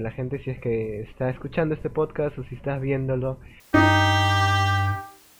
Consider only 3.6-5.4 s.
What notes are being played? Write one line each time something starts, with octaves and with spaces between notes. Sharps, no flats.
G2 D#4 G4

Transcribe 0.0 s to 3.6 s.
la gente, si es que está escuchando este podcast o si estás viéndolo,